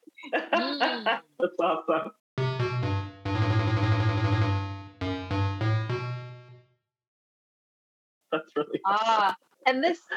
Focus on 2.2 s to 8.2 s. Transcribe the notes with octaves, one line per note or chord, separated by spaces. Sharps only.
C3
B2
G2
G2
A2
G2
A2
G2
A2
G2
A2
G2
A2
G2
A2
G2
A2
G2
F#2
G2
A2
B2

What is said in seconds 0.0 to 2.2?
Mm. That's awesome.